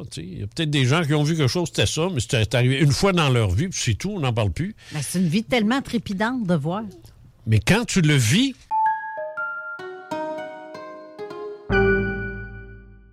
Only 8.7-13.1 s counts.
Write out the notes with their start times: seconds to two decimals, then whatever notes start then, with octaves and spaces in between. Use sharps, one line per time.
8.71 A5
8.86 G#6
9.17 D#5
9.37 F6
9.79 F#4
10.11 D#4
10.38 F#5
10.74 C5
11.19 G#4
11.30 F4
11.69 G#1 A2 G3 G4 F#6 D7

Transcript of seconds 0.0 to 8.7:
tu sais. Il y a peut-être des gens qui ont vu quelque chose, c'était ça, mais c'était arrivé une fois dans leur vie, puis c'est tout, on n'en parle plus. Ben, c'est une vie tellement trépidante de voir. Mais quand tu le vis